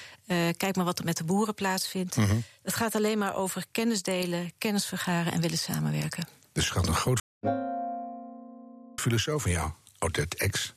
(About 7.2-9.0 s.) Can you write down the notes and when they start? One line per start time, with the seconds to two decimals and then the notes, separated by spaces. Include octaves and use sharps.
7.43 A#3 C4 C#5 F5 G5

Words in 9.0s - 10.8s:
filosoof van jou, Odette X.